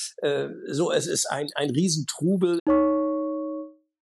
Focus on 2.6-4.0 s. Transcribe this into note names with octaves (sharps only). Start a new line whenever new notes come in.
D#4 C#5 C#6